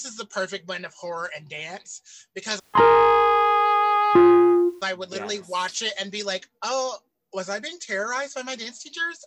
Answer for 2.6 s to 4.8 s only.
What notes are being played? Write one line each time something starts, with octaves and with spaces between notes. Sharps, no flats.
G#4 A#4 A#5 C6
F4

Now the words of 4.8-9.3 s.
I would literally Yes. watch it and be like, oh, was I being terrorized by my dance teachers